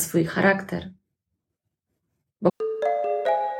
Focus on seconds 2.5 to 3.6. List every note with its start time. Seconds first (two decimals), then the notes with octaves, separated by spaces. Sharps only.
2.60 A4
2.82 D5 F5
3.04 G#4
3.25 C5 E5 G#5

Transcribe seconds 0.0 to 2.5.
swój charakter, bo